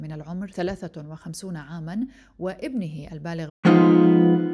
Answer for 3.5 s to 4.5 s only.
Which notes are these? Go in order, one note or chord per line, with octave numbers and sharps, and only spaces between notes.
F3 G#3 B3 D#4 F4